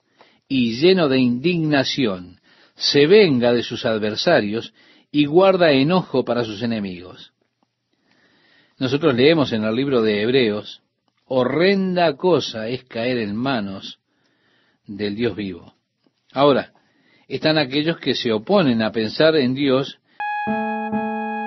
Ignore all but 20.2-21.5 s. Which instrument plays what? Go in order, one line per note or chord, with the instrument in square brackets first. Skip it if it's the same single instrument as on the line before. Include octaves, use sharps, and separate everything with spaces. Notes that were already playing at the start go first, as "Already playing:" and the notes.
Already playing: [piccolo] G#5
[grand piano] A3
[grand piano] A3 [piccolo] G#5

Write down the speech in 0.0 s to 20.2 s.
y lleno de indignación, se venga de sus adversarios y guarda enojo para sus enemigos. Nosotros leemos en el libro de Hebreos, horrenda cosa es caer en manos del Dios vivo. Ahora, están aquellos que se oponen a pensar en Dios